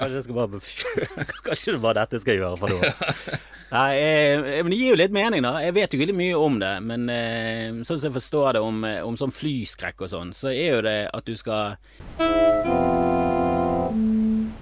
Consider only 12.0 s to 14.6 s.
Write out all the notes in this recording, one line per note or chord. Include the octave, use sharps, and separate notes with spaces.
G#2 E4 E5
F2 C3 B3 C4 F4
F2
A3